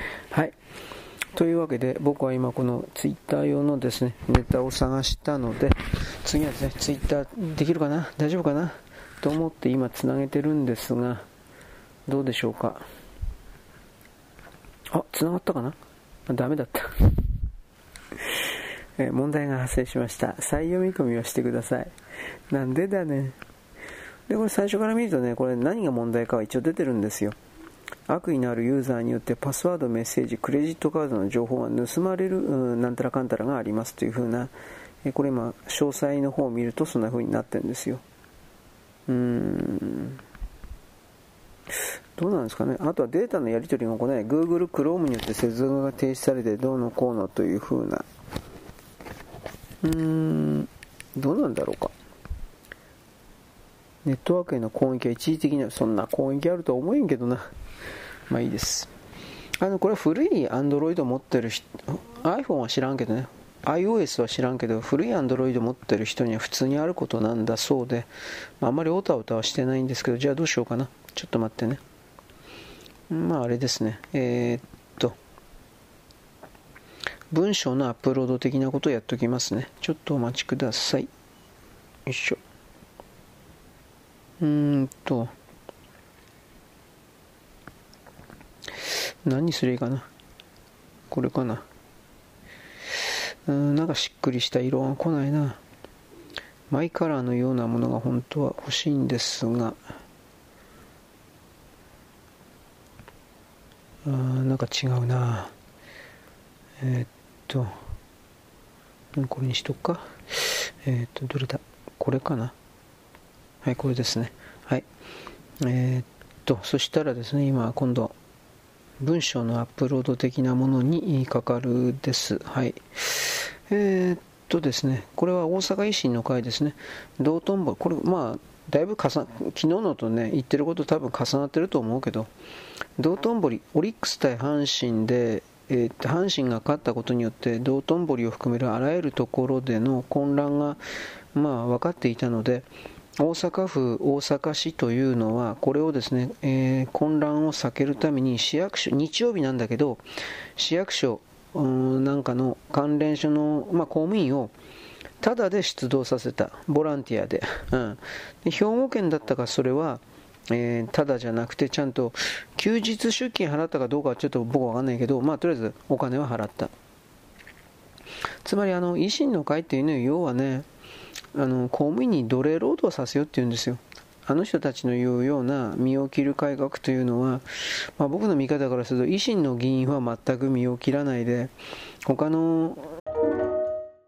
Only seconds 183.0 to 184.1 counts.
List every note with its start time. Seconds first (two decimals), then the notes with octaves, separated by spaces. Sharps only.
183.06 D#5
183.15 A#4
183.23 D4
183.31 F#4
183.39 D#5